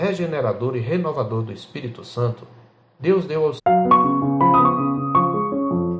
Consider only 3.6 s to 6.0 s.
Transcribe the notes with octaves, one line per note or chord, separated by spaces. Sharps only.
F#3 F5
B3
C#6
C#3
C#3
F3 B5
D#6
B3
C#6
C#3
C#3
F3 C#6
G#3
C#4
F2